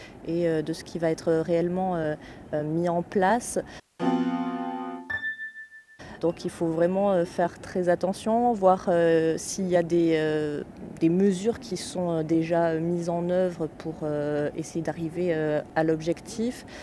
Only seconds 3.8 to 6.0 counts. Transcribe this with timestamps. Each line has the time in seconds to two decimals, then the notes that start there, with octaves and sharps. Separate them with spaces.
4.00 F3 B3 C4 F4 F#4
5.10 A6